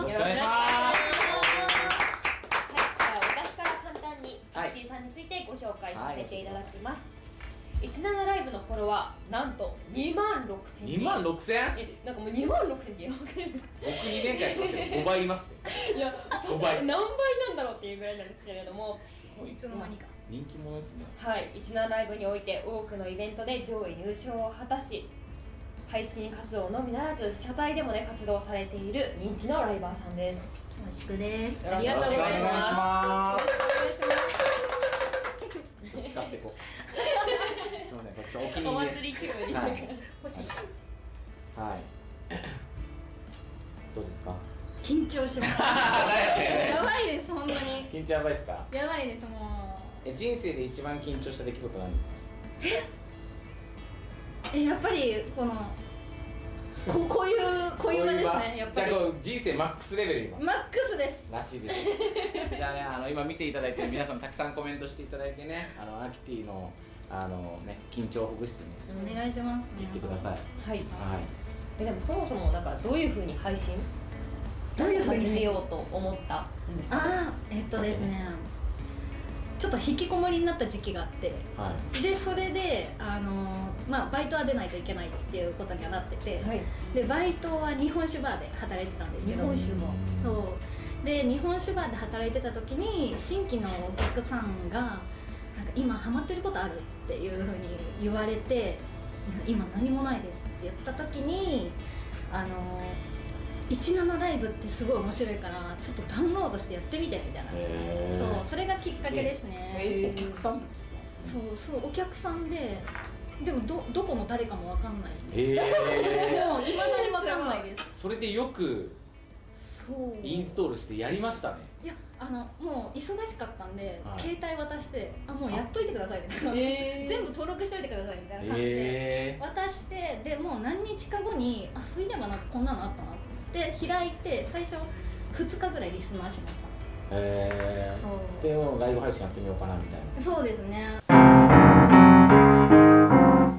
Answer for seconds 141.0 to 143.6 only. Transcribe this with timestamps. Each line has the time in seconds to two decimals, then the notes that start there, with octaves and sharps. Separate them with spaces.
141.09 C#2 C3 F3
141.49 F1 D#2 C#3 F#3
141.89 F2 C3 F#3
142.29 C#2 C#3 G#3
142.70 G#2 D#3 G#3 D#4
143.10 C#2 C#3 F#3 C4 F4